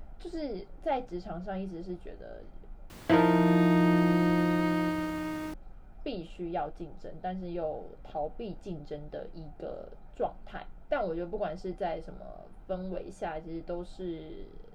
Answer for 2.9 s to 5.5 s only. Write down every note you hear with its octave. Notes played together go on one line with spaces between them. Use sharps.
F3 D#4 E4 A#4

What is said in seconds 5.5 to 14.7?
必须要竞争，但是又逃避竞争的一个状态。但我觉得不管是在什么氛围下，其实都是